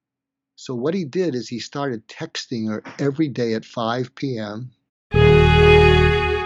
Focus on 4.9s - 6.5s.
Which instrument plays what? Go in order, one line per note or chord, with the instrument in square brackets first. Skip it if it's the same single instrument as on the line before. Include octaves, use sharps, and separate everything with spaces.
[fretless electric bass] D#1 [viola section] F#4 G#4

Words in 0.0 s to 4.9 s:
So what he did is he started texting her every day at 5 p.m.